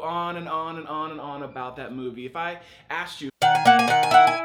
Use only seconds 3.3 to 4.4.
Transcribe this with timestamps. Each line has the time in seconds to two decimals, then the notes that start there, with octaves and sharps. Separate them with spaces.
3.42 D#3 F#5
3.55 G#5
3.65 A#3 F#5
3.79 G#5
3.88 D#3 F#5
4.03 G#5
4.11 E4 F#5
4.27 G#5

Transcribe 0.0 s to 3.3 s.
on and on and on and on about that movie. If I asked you